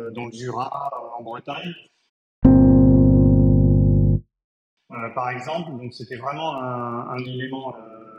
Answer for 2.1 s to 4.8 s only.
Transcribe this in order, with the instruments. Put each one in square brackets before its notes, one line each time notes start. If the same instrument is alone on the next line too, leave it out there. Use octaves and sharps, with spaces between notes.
[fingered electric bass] G1 A#2 C4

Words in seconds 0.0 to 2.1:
dans le Jura, en Bretagne,